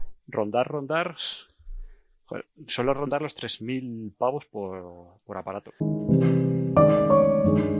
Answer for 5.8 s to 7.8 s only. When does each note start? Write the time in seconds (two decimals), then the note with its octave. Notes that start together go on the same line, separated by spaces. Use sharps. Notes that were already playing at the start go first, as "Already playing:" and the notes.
Already playing: D#3 G#3 C#4 E4
6.08 C3 E3 G3
6.76 D#3 G#3 C#4 D5 D6
7.10 C#5 C#6
7.44 G2 D#3 G#3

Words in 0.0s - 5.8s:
rondar, rondar, suelo rondar los 3.000 pavos por, por aparato.